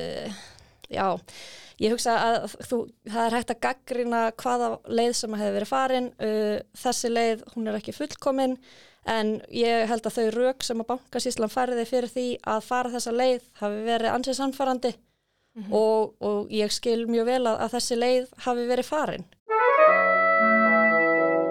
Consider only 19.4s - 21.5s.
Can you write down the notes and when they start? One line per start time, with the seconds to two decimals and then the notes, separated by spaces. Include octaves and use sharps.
19.49 A4
19.59 B4
19.68 C#5
19.78 D#5
19.88 F#2 E5
20.14 F#2
20.39 A3
20.65 E3
20.90 E3
21.17 F#2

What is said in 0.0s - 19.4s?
já, ég hugsa að þú, það er hægt að gaggrina hvaða leið sem hefði verið farin. Þessi leið, hún er ekki fullkomin en ég held að þau rauk sem að bankasíslan fariði fyrir því að fara þessa leið hafi verið ansið samfarandi mm -hmm. og, og ég skil mjög vel að, að þessi leið hafi verið farin